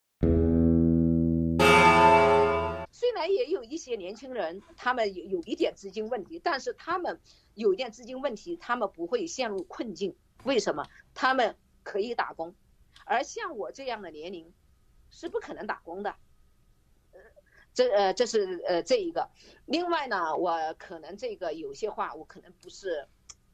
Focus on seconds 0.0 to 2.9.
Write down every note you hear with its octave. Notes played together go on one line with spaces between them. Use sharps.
E2
A2 F3 G#4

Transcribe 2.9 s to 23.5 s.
虽然也有一些年轻人，他们有有一点资金问题，但是他们有一点资金问题，他们不会陷入困境。为什么？他们可以打工，而像我这样的年龄，是不可能打工的。呃，这呃，这是呃这一个。另外呢，我可能这个有些话我可能不是